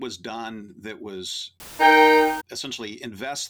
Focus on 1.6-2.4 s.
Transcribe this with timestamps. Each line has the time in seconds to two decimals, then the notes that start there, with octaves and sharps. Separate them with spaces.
1.80 D#4 A#4 G5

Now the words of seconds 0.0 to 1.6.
was done that was